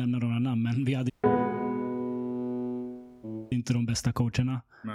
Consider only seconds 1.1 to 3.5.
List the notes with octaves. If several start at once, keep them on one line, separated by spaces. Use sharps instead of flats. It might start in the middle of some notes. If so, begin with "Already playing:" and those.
B2 G#3 B3
A2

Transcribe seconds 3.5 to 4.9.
inte de bästa coacherna.